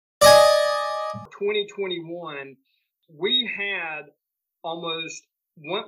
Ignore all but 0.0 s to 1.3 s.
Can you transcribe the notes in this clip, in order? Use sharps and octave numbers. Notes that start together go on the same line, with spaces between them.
D5 D#5 G#5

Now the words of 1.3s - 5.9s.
2021, we had almost one